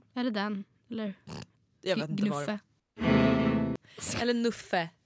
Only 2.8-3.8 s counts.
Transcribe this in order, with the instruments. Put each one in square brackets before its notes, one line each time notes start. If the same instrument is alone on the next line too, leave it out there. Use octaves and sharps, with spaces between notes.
[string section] D#2 A3 E5 [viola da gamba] C3 E3 G#3